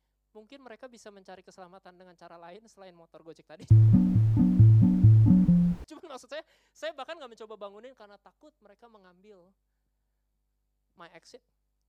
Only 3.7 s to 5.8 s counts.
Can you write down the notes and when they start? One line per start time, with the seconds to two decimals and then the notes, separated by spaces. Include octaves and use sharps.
3.71 A2
3.93 F#3 B3 D4
4.15 A2
4.37 F#3 B3 D4
4.59 A2
4.82 F#3 B3 D4
5.03 A2
5.26 F#3 B3 D4
5.48 F3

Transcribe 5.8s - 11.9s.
Cuma maksud saya, saya bahkan nggak mencoba bangunin karena takut mereka mengambil my exit.